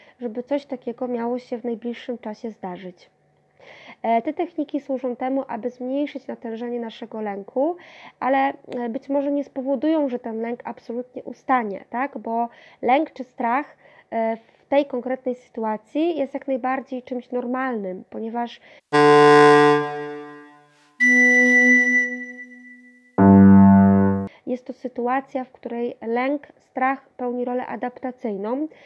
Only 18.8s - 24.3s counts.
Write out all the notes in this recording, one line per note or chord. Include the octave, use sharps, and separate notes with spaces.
D3
B3 B6
G2